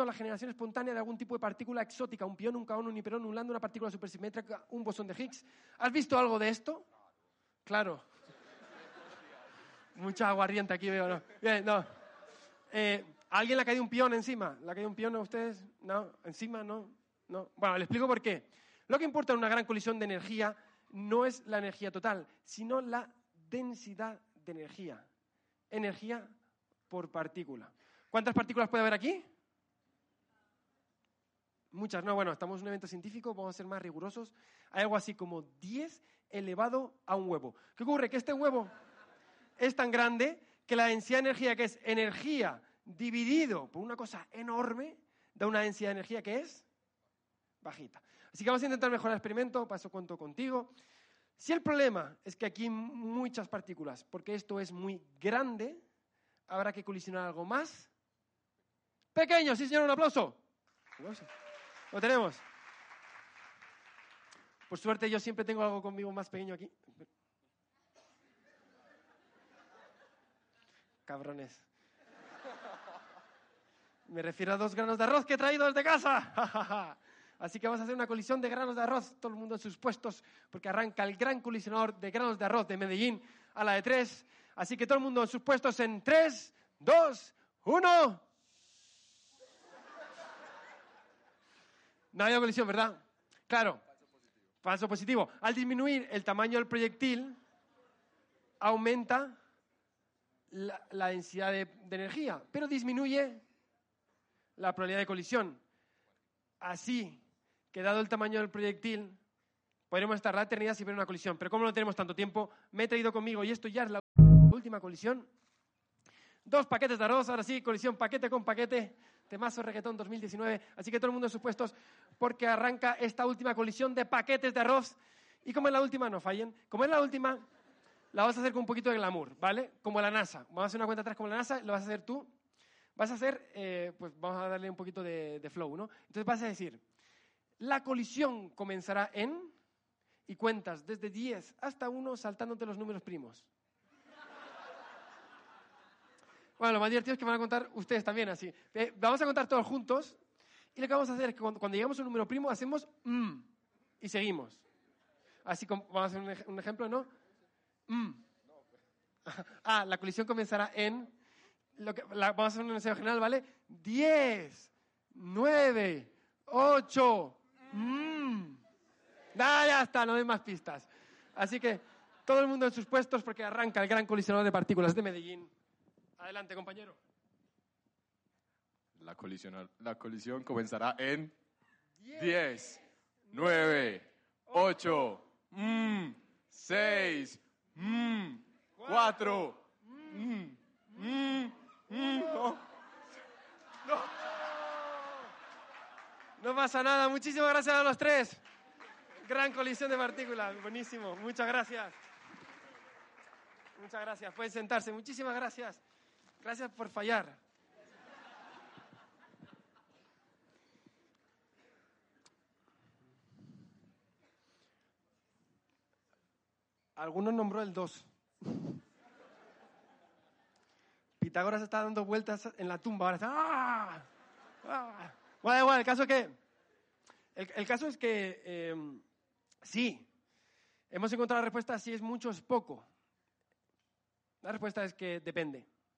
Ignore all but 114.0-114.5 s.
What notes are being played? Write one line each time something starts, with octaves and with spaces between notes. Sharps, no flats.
G#1 D#3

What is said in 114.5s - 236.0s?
última colisión, dos paquetes de arroz, ahora sí, colisión paquete con paquete, temazo reggaetón 2019. Así que todo el mundo en sus puestos, porque arranca esta última colisión de paquetes de arroz. Y como es la última, no fallen, como es la última, la vas a hacer con un poquito de glamour, ¿vale? Como la NASA. Vamos a hacer una cuenta atrás como la NASA, lo vas a hacer tú. Vas a hacer, eh, pues vamos a darle un poquito de, de flow, ¿no? Entonces vas a decir, la colisión comenzará en, y cuentas desde 10 hasta 1 saltándote los números primos. Bueno, lo más divertido es que van a contar ustedes también así. Eh, vamos a contar todos juntos y lo que vamos a hacer es que cuando, llegamos a un número primo hacemos mm y seguimos. Así como, vamos a hacer un, ej- un ejemplo, ¿no? Mm. Ah, la colisión comenzará en, lo que, vamos a hacer un ensayo general, ¿vale? 10, 9, 8, mm. Ah, ya está, no hay más pistas. Así que todo el mundo en sus puestos porque arranca el gran colisionador de partículas de Medellín. Adelante, compañero. La la colisión comenzará en 10, 9, 8, 6, 4. No pasa nada. Muchísimas gracias a los tres. Gran colisión de partículas. Buenísimo. Muchas gracias. Muchas gracias. Pueden sentarse. Muchísimas gracias. Gracias por fallar. Algunos nombró el 2. Pitágoras está dando vueltas en la tumba. Ahora está. ¡Ah! ¡Ah! Bueno, igual, el caso es que. El, el caso es que. eh, sí. Hemos encontrado la respuesta si es mucho o es poco. La respuesta es que depende.